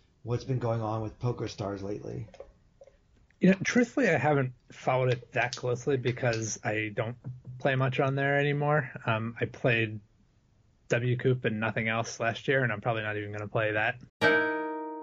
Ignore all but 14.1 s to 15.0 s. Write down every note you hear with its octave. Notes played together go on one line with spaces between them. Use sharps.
D#4 E4 A#4